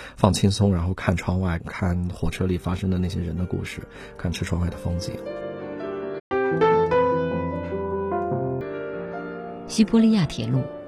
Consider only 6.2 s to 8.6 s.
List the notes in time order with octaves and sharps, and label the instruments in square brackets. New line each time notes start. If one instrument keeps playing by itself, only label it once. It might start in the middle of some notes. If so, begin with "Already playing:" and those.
[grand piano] C4 [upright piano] G4
[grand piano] E3
[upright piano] A4
[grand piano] F2
[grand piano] C4 [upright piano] B4
[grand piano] E3
F2
D4
G3
G3
F4
C3